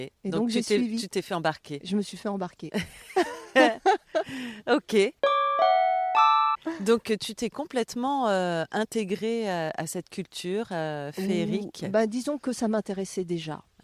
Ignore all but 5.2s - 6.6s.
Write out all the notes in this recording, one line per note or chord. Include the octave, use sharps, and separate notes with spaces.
C#5 D6
E5 F#5
A5 D6 E6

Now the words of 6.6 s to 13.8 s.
Donc tu t'es complètement euh, intégrée à, cette culture euh, féerique. Ben, disons que ça m'intéressait déjà.